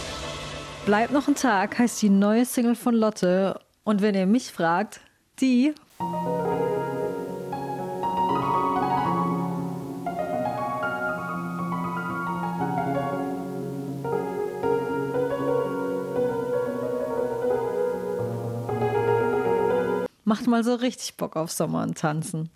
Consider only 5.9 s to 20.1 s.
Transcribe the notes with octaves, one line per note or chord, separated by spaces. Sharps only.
F3 A#5
D#5
C#3 B4
A#4
G#4
C#3 A#4
C#3
F#3
F#3
F#3 G#5
F#3
F#3 A#5
A#5
C#3 B5
D#6
C#6
F#3 C#6
F#5
C#3 G#5
A#5
B5
F3 C#6
C#3
C#3
F3
F#3 F5
D#5
B2 F#5
G#5
B2 C#6
F#3 F6
F3 D#6
C#6
F3 D#6
F3 C#6
B5
F3 D#6
F6
F3 C#6
A#5
F3
G#5
C#3 F#5
F5
C#3
C#5
F#3
F#3
C#3
C#3
A#4
F#3 G#4
F#3
C#3 A#4
C#3
C#3 B4
C#5
C#3
A#4
F#3
F#3
B2 B4
A#4
B2
C#5
B2 C#5
D#5
B2
C#5
A#4
B2 B4
A#4
B2 B4
G#4
A#4
F#3
F#3
A#2
A#2
A#2 G#4
G#4
A#2 A#4
A#4
B2 A#4
G#4
F#3 A#4
A#4
F#3 B4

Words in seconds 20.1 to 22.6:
macht mal so richtig Bock auf Sommer und Tanzen.